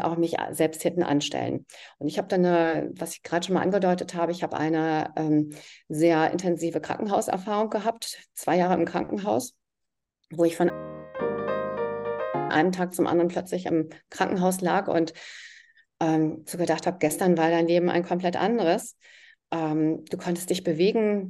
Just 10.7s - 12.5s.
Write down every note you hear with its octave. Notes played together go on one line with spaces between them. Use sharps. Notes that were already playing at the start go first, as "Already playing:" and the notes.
Already playing: D#2 D#3 G3 C5 D#5
C5
G#1 G#2 G3 A#3 A#4 D5
D5
C5 D#5
A#4 D5
A#4 D5
C5 D#5
D3 F4 G#4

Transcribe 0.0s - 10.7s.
auch mich selbst hinten anstellen. Und ich habe dann, eine, was ich gerade schon mal angedeutet habe, ich habe eine ähm, sehr intensive Krankenhauserfahrung gehabt, zwei Jahre im Krankenhaus, wo ich von